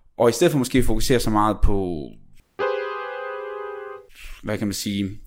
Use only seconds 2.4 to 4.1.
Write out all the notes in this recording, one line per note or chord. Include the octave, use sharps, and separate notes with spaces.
G4 G#4 B4 C5